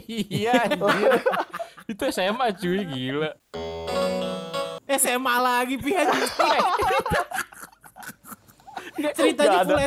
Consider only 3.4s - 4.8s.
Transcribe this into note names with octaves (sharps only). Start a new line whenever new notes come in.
E2
F#2 B3
C#4
B3
E3
E3 C#4